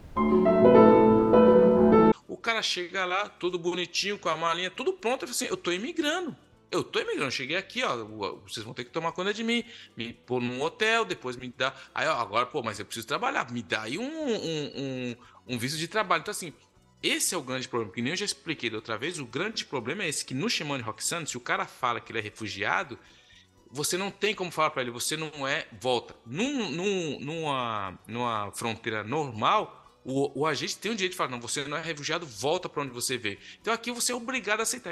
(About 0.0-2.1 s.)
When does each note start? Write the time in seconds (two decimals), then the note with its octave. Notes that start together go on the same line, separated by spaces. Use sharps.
0.16 D2 C6
0.31 F#3
0.45 A3 E5
0.61 C3 B4
0.74 A2 A4
0.90 A2
1.04 A2
1.18 A2
1.33 A3 B4
1.47 F#3
1.63 A3
1.77 D2
1.91 E3 A4